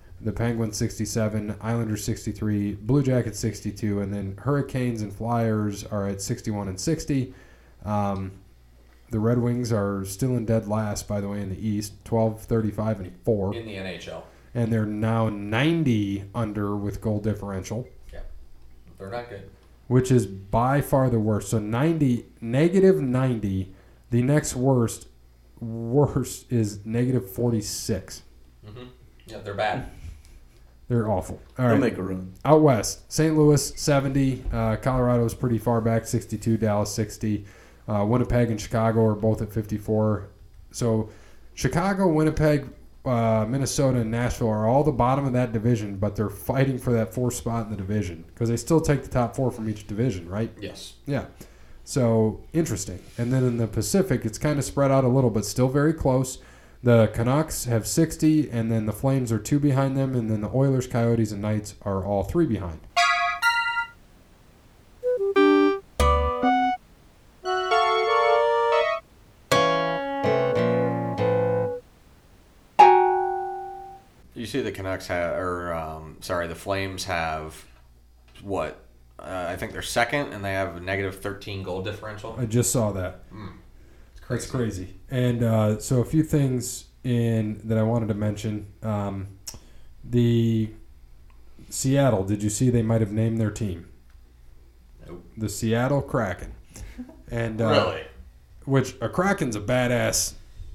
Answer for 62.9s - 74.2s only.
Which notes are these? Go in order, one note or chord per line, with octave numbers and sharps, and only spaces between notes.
F5 C#6 D#6 G#6 B6 D7
A#5 F6 B6
B4
G4
D4 G4
D2 B3 D5
C4 F#5
F#4 E5 F#6
A4 F5 C#6
A#4 D5
D#5 E5 C#6
E3 C#4 F5
C3 A3 B4
A#2 F3 E5
A2 F3 B4
F#4 G5 G#5 A#5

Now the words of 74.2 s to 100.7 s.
You see, the Canucks have, or um, sorry, the Flames have what? Uh, I think they're second, and they have a negative 13 goal differential. I just saw that. That's crazy. And uh, so a few things in that I wanted to mention. Um, the Seattle. Did you see they might have named their team? Nope. The Seattle Kraken. And uh, Really? which a kraken's a badass